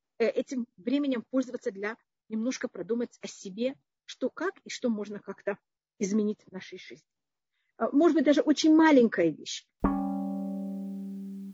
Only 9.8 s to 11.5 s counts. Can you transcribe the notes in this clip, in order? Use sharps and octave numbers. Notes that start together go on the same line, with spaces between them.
G3 C#4